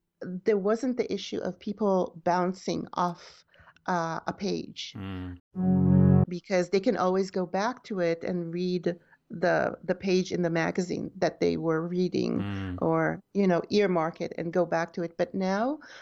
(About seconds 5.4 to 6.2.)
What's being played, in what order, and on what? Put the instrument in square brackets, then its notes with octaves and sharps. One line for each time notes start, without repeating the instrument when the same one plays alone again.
[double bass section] F#2 C#3 F#3
F#3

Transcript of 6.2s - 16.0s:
because they can always go back to it and read the the page in the magazine that they were reading mm. or you know earmark it and go back to it but now